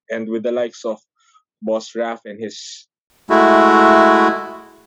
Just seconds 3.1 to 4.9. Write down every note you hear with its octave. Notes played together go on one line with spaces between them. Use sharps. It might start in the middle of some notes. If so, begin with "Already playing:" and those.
G#3 A3 E4 F#4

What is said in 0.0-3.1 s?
and with the likes of Boss Raf and his